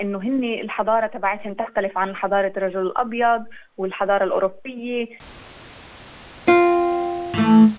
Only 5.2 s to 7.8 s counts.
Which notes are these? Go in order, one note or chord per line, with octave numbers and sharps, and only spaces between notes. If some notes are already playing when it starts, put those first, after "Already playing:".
C4 F4
E3 A3